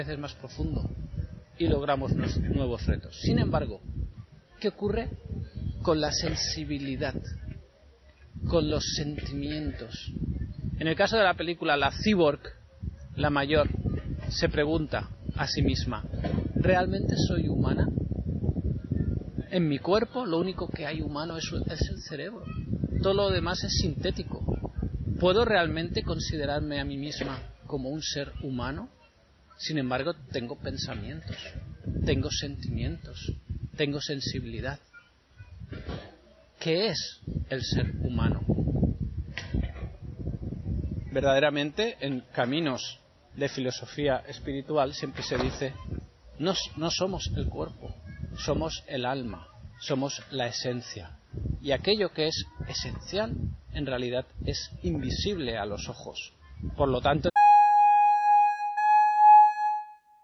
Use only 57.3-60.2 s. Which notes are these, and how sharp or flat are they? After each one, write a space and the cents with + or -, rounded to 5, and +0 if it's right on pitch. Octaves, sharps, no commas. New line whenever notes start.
G#5 -5
G#5 +25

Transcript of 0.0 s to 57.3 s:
vez es más profundo y logramos nuevos retos. Sin embargo, ¿qué ocurre con la sensibilidad, con los sentimientos? En el caso de la película, la cyborg, la mayor, se pregunta a sí misma, ¿realmente soy humana? En mi cuerpo lo único que hay humano es, el cerebro. Todo lo demás es sintético. ¿Puedo realmente considerarme a mí misma como un ser humano? Sin embargo, tengo pensamientos, tengo sentimientos, tengo sensibilidad. ¿Qué es el ser humano? Verdaderamente, en caminos de filosofía espiritual siempre se dice, no, somos el cuerpo, somos el alma, somos la esencia. Y aquello que es esencial, en realidad, es invisible a los ojos. Por lo tanto,